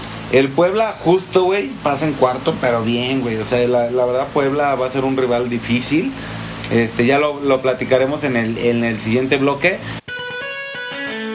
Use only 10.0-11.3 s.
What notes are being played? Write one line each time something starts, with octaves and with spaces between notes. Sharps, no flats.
B4
B4
B4
C#5
B4
C#4
A3